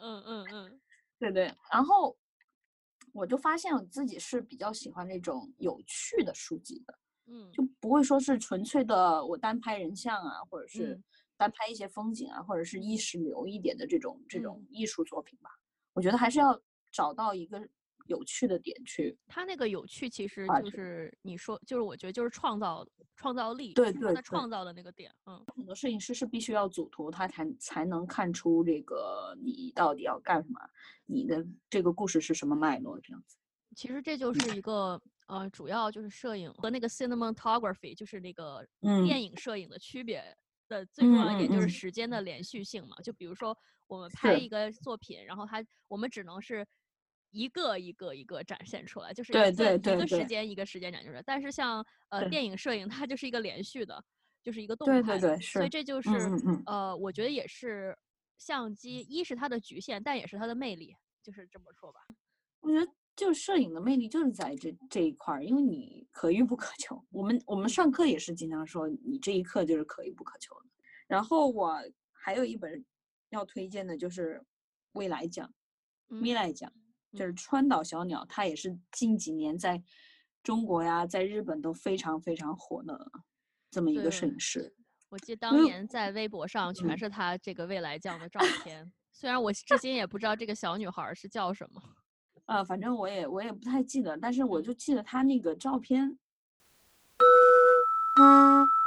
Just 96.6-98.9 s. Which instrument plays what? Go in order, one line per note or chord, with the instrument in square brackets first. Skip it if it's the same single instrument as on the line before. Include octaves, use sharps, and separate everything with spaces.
[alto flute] B4 [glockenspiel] E6
[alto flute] C#4 [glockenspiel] E6